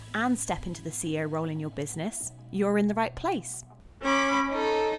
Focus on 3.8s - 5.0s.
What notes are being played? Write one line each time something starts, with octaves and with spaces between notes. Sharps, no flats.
C#4 B5 D6
D#4 A4